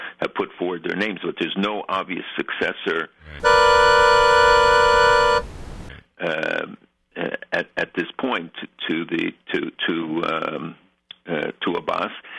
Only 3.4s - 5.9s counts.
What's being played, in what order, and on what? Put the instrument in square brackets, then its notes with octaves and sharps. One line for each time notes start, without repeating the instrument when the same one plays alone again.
[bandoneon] A#4 B4 D5 F#6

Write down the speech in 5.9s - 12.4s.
right. um, at at this point to, the to to um, uh, to Abbas.